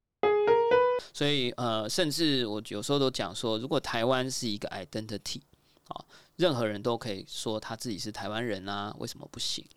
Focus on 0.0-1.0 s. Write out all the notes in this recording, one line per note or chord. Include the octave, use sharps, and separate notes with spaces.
G#4
A#4
B4